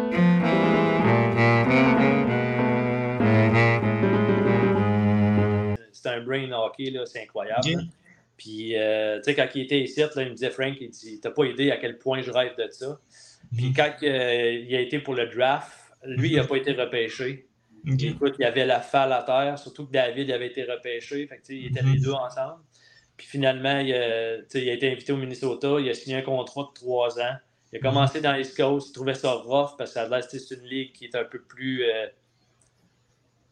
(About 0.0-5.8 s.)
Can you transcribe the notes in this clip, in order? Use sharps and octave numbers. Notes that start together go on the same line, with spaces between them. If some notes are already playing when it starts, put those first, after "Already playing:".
Already playing: A3 B3
F3
E3 A#3 C4
G3
G#3
G#3
G#3
A#2 G3 A3
A#2
C3 B3
A#3
A3 B3
C#3 G#3 A#3
B2
A3 B3
A2 G#3 A#3
A#2
A2 G#3
G3
G#3
G3
G#3
A#2 G3
G#3
G3
G#2 G#3
G#3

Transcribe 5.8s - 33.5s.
C'est un brain hockey, là, c'est incroyable. Puis, euh, tu sais, quand il était ici, là, il me disait, Frank, il dit, t'as pas idée à quel point je rêve de ça. Puis, Mhm. quand il a été pour le draft, lui, il n'a pas été repêché. Écoute, il y avait la falle à terre, surtout que David avait été repêché. Fait que, ils étaient Mhm. les deux ensemble. Puis finalement, il a, il été invité au Minnesota. Il a signé un contrat de trois ans. Il a commencé dans l'East Coast. Il trouvait ça rough parce que c'est une ligue qui est un peu plus euh,